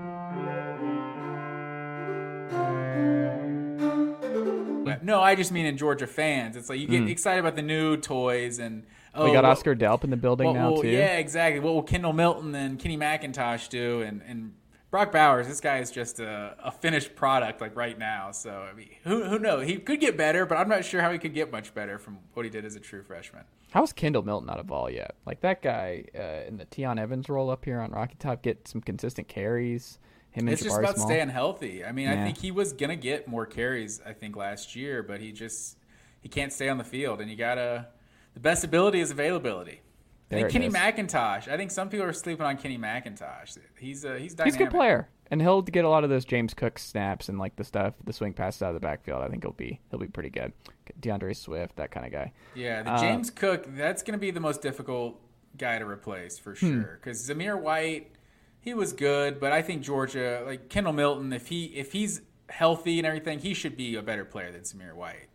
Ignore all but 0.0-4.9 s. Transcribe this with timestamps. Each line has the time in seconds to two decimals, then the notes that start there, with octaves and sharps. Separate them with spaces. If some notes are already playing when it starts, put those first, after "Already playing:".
Already playing: F3
0.34 D3 G4
0.45 C5
0.55 C5
0.66 A4
0.76 C3 D4
1.20 D3 F4
1.96 F4
2.06 G4
2.50 C3 F4
2.92 D4
3.36 D3
3.79 D4
4.21 A3 C5
4.33 A4
4.44 G4
4.55 F4
4.65 D4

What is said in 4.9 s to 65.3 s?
web. No, I just mean in Georgia fans. It's like you get mm. excited about the new toys and oh, we got Oscar Delp in the building what now will- too. Yeah, exactly. What will Kendall Milton and Kenny McIntosh do? And and Brock Bowers, this guy is just a, a finished product like right now. So I mean, who who knows? He could get better, but I'm not sure how he could get much better from what he did as a true freshman. How's Kendall Milton out of ball yet? Like that guy uh, in the Tiyon Evans role up here on Rocky Top get some consistent carries. Him and It's just about Small. staying healthy. I mean, I think he was gonna get more carries. I think last year, but he just he can't stay on the field, and you gotta. The best ability is availability. I think Kenny. McIntosh. I think some people are sleeping on Kenny McIntosh. He's a, he's dynamic. He's a good player, and he'll get a lot of those James Cook snaps and like the stuff, the swing passes out of the backfield. I think he'll be he'll be pretty good. D'Andre Swift, that kind of guy. Yeah, the Uh, James Cook, that's going to be the most difficult guy to replace for Hmm. sure. Because Zamir White, he was good, but I think Georgia, like Kendall Milton, if he if he's healthy and everything, he should be a better player than Zamir White.